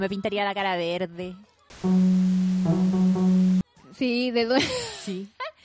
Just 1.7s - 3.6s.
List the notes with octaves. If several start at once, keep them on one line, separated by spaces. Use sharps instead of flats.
F#3
E3
F#3
F#3
F#3